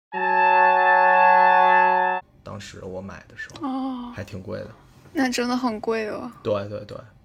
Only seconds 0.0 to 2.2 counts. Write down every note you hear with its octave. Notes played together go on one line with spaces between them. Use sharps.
F#3 G#5 A5